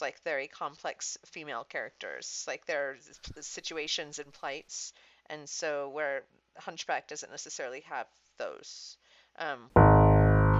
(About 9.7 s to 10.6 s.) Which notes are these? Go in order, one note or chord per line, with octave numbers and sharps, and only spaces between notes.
G#1